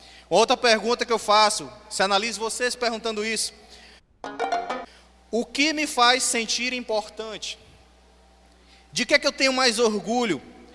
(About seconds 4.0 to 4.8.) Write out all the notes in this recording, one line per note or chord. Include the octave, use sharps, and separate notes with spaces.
C#3 G#3
A#4 F#5 G5
F#3 F5
F3 B3 C4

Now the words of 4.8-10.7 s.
o que me faz sentir importante? De que é que eu tenho mais orgulho?